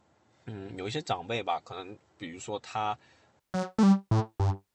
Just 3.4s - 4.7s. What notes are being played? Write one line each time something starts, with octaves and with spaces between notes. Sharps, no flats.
F#3
A3
G3
A2
G2